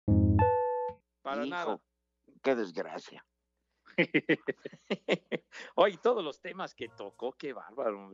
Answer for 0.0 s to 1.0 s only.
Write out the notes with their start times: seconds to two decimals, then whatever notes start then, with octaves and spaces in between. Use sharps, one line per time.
0.08 F2 G#2
0.39 B4 A5